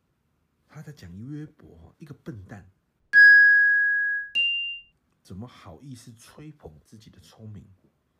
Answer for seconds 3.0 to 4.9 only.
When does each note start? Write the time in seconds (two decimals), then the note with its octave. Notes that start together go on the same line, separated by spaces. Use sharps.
3.13 G#6
4.35 F7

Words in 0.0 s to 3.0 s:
他在讲约伯一个笨蛋，